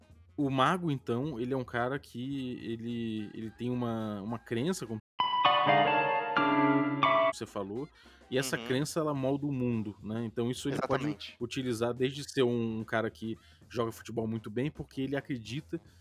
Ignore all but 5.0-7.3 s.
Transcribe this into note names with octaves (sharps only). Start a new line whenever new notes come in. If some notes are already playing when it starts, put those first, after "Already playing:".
B5
D5 F#5 B5 C#6 D#6
D3 G#3 D#4 D5 F5
A#4 C#5 A5
C#3 D4 E4 D6 F6
E5 B5 C#6 D6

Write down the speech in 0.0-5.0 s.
o mago, então, ele é um cara que ele, ele tem uma, uma crença, como